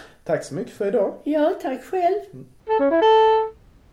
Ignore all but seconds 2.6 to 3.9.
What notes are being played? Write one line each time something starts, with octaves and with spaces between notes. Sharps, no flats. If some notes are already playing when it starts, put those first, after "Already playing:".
A4
C#4
E4
A4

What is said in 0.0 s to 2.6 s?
Tack så mycket för idag. Ja, tack själv.